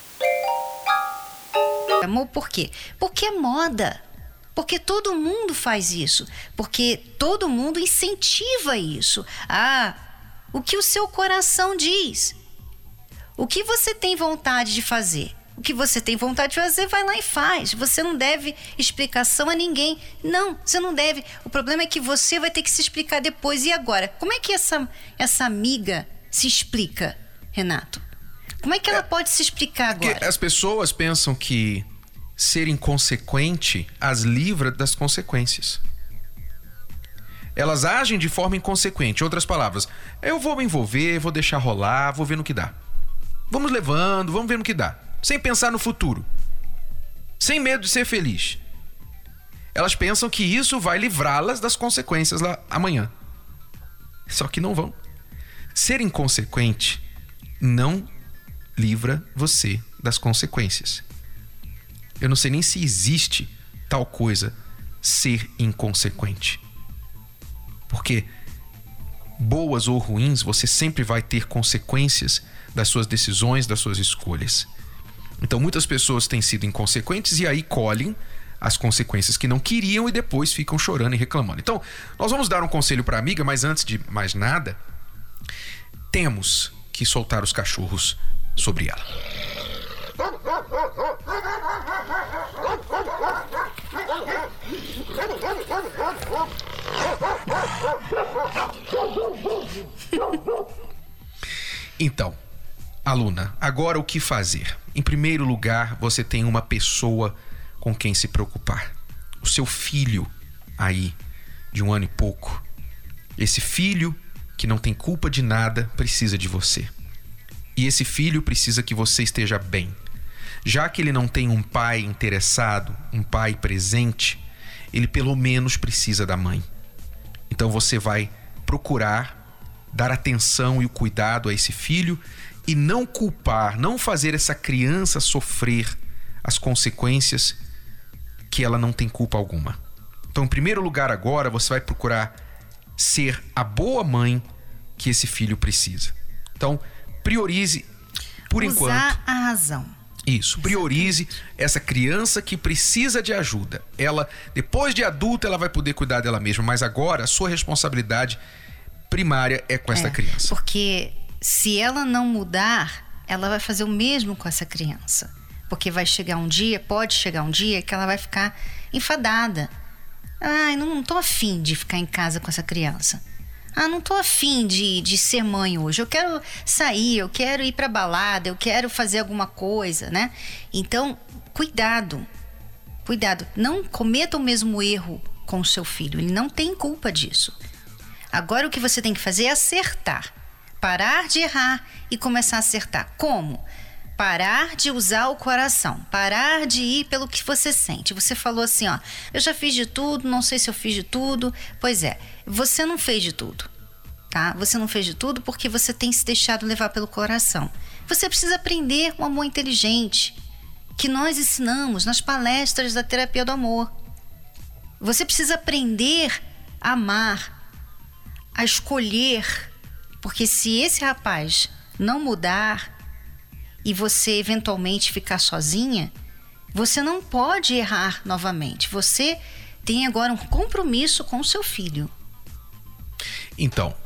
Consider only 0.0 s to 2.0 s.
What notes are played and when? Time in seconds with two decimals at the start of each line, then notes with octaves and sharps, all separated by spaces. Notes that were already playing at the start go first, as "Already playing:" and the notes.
0.21 C5 D5 F5 C7 D7
0.44 G5 A#5
0.86 G5 G#5 D6 D#6 F6 G#6
1.54 G#4 D5 G#5 A5
1.88 G4 A#4 D#5 G#5 D6 D#6